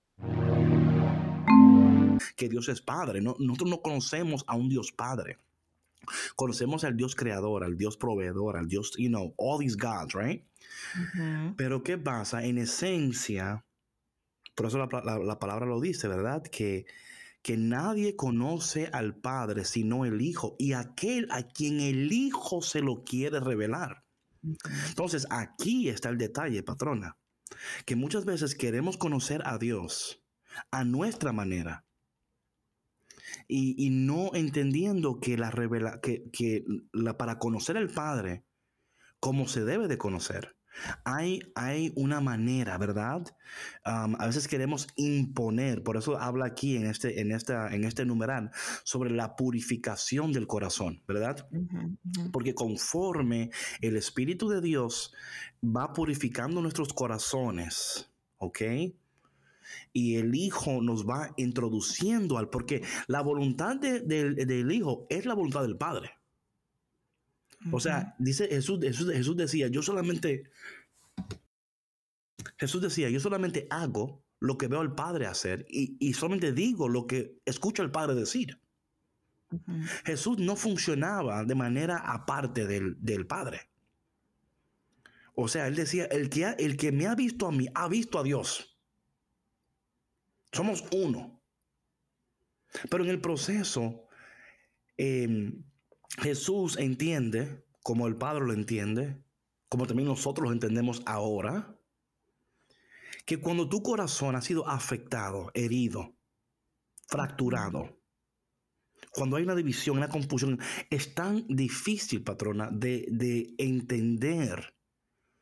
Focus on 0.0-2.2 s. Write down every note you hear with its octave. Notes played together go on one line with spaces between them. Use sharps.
F#2 A#2 D#3
G2 D3 A3 C4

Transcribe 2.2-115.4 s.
que Dios es padre? No, nosotros no conocemos a un Dios padre. Conocemos al Dios creador, al Dios proveedor, al Dios, you know, all these gods, right? Pero ¿qué pasa? En esencia, por eso la, palabra lo dice, ¿verdad? Que, que nadie conoce al Padre sino el Hijo y aquel a quien el Hijo se lo quiere revelar. Entonces, aquí está el detalle, patrona, que muchas veces queremos conocer a Dios a nuestra manera y, no entendiendo que, la revela, que la, para conocer al Padre, como se debe de conocer, hay, hay una manera, ¿verdad? a veces queremos imponer, por eso habla aquí en este, en, esta, en este numeral sobre la purificación del corazón, ¿verdad? Porque conforme el Espíritu de Dios va purificando nuestros corazones, ¿ok? Y el Hijo nos va introduciendo al, porque la voluntad del Hijo es la voluntad del Padre. O sea, dice Jesús, Jesús, decía, yo solamente, Jesús decía, yo solamente hago lo que veo al Padre hacer y, solamente digo lo que escucho al Padre decir. Jesús no funcionaba de manera aparte del, Padre. O sea, él decía, el que, el que me ha visto a mí, ha visto a Dios. Somos uno. Pero en el proceso, eh, Jesús entiende, como el Padre lo entiende, como también nosotros lo entendemos ahora, que cuando tu corazón ha sido afectado, herido, fracturado, cuando hay una división, una confusión, es tan difícil, patrona, de, de entender